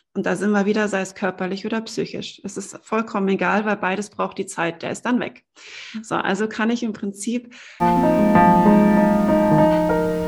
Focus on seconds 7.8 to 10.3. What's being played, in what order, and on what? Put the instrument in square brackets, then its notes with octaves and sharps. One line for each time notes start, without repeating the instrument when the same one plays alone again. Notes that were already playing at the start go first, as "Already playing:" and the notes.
Already playing: [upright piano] F3 [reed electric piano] A#3
[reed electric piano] C4
[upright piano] D#4
[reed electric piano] G#3
[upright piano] F3
[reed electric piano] F#3
[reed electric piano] G#3 [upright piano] D#4
[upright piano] D#4
D#4
[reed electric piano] D#3
[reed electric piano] F3 [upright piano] D#4
[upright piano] A#4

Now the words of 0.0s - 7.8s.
Und da sind wir wieder, sei es körperlich oder psychisch. Es ist vollkommen egal, weil beides braucht die Zeit. Der ist dann weg. So, also kann ich im Prinzip